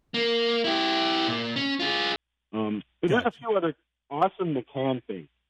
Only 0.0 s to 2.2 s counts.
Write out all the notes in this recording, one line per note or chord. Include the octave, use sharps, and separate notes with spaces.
A#3
E4 G4
A#2
C#4
F4 G#4